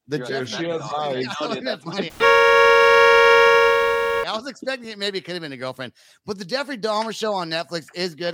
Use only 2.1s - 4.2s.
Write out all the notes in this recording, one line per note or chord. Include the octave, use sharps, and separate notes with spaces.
A#4 C#5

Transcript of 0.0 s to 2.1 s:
The You're Jeff- she has eyes. That No, would've dude, been that's funny.